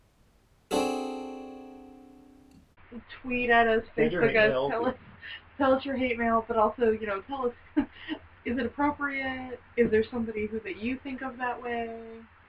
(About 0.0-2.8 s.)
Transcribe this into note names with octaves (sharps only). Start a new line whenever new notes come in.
C4 D4 F#4 G#4 A4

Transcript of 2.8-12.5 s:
tweet at us, Send Facebook us, mail. tell us, tell us your hate mail, but also, you know, tell us, is it appropriate? Is there somebody who that you think of that way?